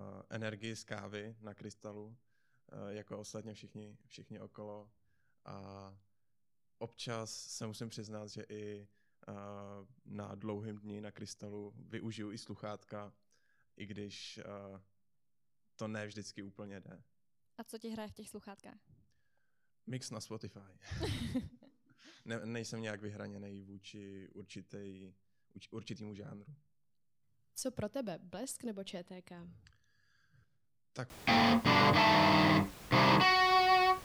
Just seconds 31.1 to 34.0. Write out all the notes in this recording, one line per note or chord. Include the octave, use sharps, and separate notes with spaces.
G#2 A3 A#3 G5
G2 B2 D3 D4
G2 D#3 G4 E5 A5
C3 D#3 G3 D4 E4
F#4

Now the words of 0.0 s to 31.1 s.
energii z kávy na krystalu, jako ostatně všichni, všichni okolo. A občas se musím přiznat, že i uh, na dlouhém dni na krystalu využiju i sluchátka, i když uh, to ne vždycky úplně jde. A co ti hraje v těch sluchátkách? Mix na Spotify. ne, nejsem nějak vyhraněný vůči určitý, určitýmu žánru. Co pro tebe, blesk nebo ČTK? Tak